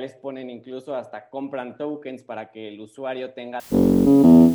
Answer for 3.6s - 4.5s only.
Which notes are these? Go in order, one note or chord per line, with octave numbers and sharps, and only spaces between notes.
F#1
C#3
E2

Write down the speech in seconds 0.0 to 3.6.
les ponen incluso hasta compran tokens para que el usuario tenga